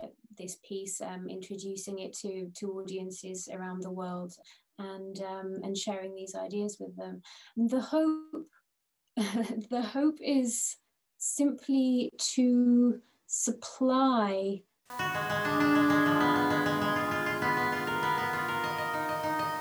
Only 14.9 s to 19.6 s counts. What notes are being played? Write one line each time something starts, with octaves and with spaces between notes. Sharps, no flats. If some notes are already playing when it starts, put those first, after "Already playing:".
Already playing: B3
F#4
G#3
G#3
D4
D4
G#3
G#3
F3
B3
B3
G#3
G#3
G#3
F4
F4
F4
B3
B3
F4
A#4
B3
B3
F4
A#4
D#5
D#5
D#4
D#5
D#4
D#5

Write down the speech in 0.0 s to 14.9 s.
uh, this piece, um, introducing it to to audiences around the world, and um, and sharing these ideas with them. And the hope, the hope is simply to supply